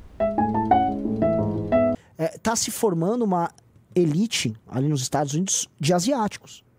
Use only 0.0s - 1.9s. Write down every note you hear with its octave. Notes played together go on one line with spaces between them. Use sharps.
G#3 E5
A2 G#5
E4 A5
C#4 F#5
G#3
A2
E3 E5
G#2
G#2
B3 E5